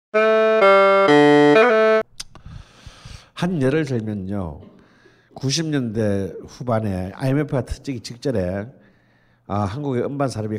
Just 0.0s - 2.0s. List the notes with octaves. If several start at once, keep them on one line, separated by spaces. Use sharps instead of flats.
A3
G3
D3
A3
B3
A3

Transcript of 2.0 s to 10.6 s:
한 예를 들면요. 90년대 후반에 IMF가 터지기 직전에 아, 한국의 음반 산업이